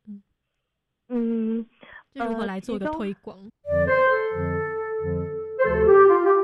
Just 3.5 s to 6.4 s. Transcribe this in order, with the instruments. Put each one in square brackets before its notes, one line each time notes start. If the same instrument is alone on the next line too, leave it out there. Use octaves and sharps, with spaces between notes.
[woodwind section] F2 D3 F3 D5
C5
A4
F2 D3 F3
F2 D3 F3
C5
D2 C3 F3 A3 A4
G4
F4
G4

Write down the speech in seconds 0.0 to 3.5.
嗯嗯，就如何来做一个推广？